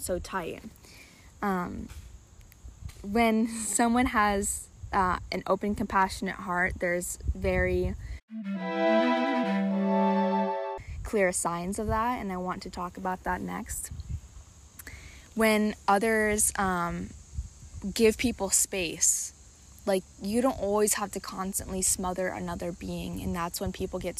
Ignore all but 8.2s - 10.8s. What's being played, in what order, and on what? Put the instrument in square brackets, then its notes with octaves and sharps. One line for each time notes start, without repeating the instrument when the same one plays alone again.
[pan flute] A3
G3
[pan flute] F#3 [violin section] E4 B4 E5 G5
[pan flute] G3
A3
B3
B3
C#4
B3
G3
[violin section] G4 C#5 E5 A5